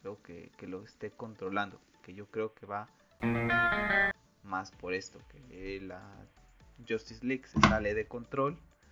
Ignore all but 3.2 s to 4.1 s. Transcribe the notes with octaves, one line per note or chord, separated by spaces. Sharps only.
A#2
A#2
F4
G#3
G3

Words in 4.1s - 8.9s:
más por esto, que la Justice League se sale de control